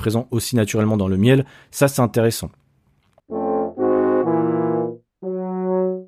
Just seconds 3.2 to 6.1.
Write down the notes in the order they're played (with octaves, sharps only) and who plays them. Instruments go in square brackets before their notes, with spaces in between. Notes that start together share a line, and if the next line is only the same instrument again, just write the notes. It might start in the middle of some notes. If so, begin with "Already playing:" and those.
[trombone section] F2 A3 C4 C#4
G#2 C4 F#4
A#2 E3
F#3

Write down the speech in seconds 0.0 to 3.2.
présent aussi naturellement dans le miel, ça c'est intéressant.